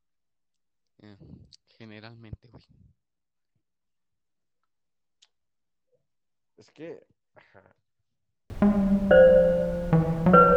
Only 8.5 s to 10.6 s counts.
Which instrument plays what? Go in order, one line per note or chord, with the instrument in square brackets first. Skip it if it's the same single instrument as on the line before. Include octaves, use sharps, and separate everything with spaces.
[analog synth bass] G#3
G3
[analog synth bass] F3 [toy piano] C5 D5
[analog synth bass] E3
F#3
[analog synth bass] F3 [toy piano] B4 C#5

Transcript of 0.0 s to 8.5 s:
eh, generalmente, güey. Es que, ajá.